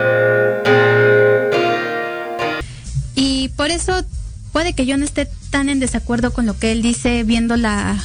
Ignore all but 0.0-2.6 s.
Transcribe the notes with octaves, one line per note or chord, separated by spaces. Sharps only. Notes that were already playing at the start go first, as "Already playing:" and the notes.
Already playing: A#2 G#3 C4
A#2 G#3 C4
D#3 A#3 F4
D#3 A#3 F4